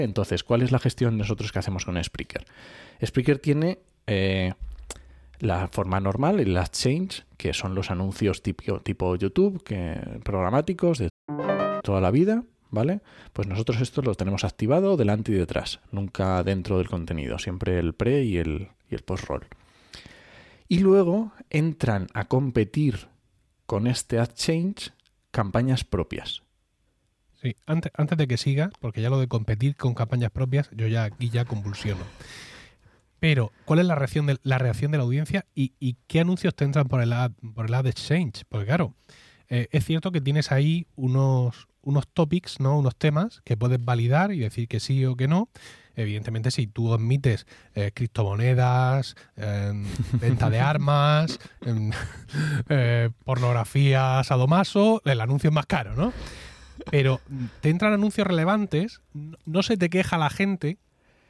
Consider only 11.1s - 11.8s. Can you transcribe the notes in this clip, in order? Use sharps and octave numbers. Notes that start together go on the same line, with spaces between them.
D3
C5
G3 D5
D#5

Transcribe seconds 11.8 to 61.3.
toda la vida, ¿vale? Pues nosotros esto lo tenemos activado delante y detrás, nunca dentro del contenido, siempre el pre y el, y el post-roll. Y luego entran a competir con este Ad Change campañas propias. Sí, antes, antes de que siga, porque ya lo de competir con campañas propias, yo ya aquí ya convulsiono. Pero, ¿cuál es la reacción de la, reacción de la audiencia y, y qué anuncios te entran por el ad, por el ad exchange? Porque claro, eh, es cierto que tienes ahí unos, unos topics, ¿no? unos temas que puedes validar y decir que sí o que no. Evidentemente, si tú admites eh, criptomonedas, eh, venta de armas, em, eh, pornografía sadomaso, el anuncio es más caro, ¿no? Pero te entran anuncios relevantes, no se te queja la gente.